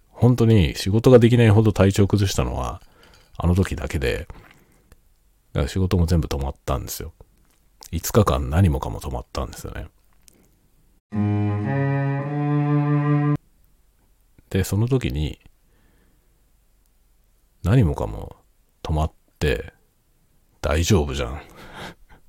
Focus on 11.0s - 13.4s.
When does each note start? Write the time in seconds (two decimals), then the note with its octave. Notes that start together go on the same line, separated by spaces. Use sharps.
11.13 G#2
11.68 C#3
12.23 D3